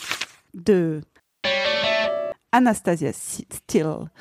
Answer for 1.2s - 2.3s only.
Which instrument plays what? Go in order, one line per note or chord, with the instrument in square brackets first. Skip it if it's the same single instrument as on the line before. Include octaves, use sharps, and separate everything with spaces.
[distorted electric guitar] G3 [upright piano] C#5
[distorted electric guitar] A3 [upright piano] D5
[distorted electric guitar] A3 [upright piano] E5
[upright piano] D5